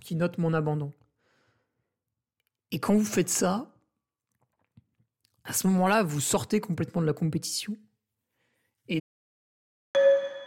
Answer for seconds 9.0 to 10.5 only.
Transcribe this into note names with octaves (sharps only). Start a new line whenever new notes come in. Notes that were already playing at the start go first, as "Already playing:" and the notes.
C#5